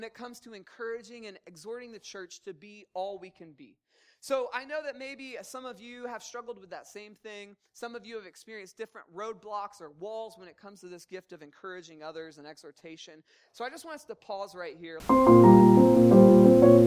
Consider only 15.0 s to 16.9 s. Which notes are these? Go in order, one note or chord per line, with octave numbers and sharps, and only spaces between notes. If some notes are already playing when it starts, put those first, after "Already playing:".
C4 C6
A#2 C6
G3 A#5
A#2
C4
A#2
G3 C5
A#2
C4
A#2 C#5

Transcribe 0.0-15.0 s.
it comes to encouraging and exhorting the church to be all we can be. So I know that maybe some of you have struggled with that same thing. Some of you have experienced different roadblocks or walls when it comes to this gift of encouraging others and exhortation. So I just want us to pause right here.